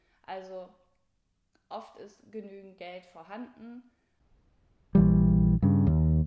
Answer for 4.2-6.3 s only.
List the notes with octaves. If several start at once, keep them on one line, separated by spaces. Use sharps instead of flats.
A#1 E3 G3
G2 C#3
D#2